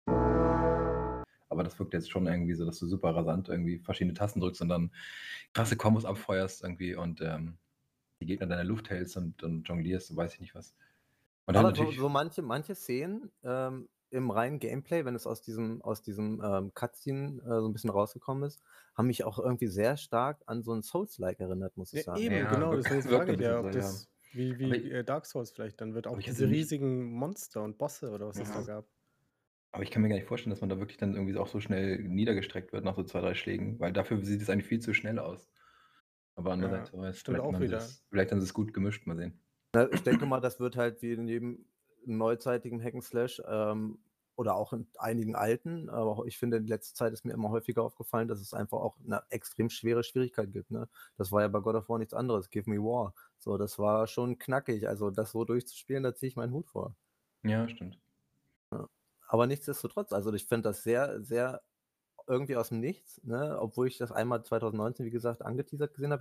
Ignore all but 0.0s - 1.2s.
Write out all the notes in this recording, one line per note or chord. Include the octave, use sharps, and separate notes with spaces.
B1 E3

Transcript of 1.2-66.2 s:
aber das wirkt jetzt schon irgendwie so, dass du super rasant irgendwie verschiedene Tasten drückst und dann krasse Kombos abfeuerst irgendwie und ähm, die Gegner in deiner Luft hältst und, und jonglierst, weiß ich nicht was. Und Aber so, so manche, manche Szenen ähm, im reinen Gameplay, wenn es aus diesem, aus diesem ähm, Cutscene äh, so ein bisschen rausgekommen ist, haben mich auch irgendwie sehr stark an so ein Souls-like erinnert, muss ich ja, sagen. eben, Ja, genau, wirkt frage ich ja, ob so, das wie, Aber wie ich- äh, Dark Souls vielleicht dann wird, auch Aber diese riesigen Monster und Bosse oder was es Ja. da gab. aber ich kann mir gar nicht vorstellen, dass man da wirklich dann irgendwie auch so schnell niedergestreckt wird nach so zwei, drei Schlägen, weil dafür sieht es eigentlich viel zu schnell aus. Aber andererseits, stimmt vielleicht auch wieder. es- vielleicht haben sie es gut gemischt, mal sehen. Na, Ich denke mal, das wird halt wie in jedem neuzeitigen Hack'n'Slash ähm, oder auch in einigen alten, aber ich finde, in letzter Zeit ist mir immer häufiger aufgefallen, dass es einfach auch eine extrem schwere Schwierigkeit gibt. Ne? Das war ja bei God of War nichts anderes. Give me war. So, das war schon knackig. Also, das so durchzuspielen, da ziehe ich meinen Hut vor. Ja, stimmt. Aber nichtsdestotrotz, also ich finde das sehr, sehr irgendwie aus dem Nichts, ne? obwohl ich das einmal 2019, wie gesagt, angeteasert gesehen habe.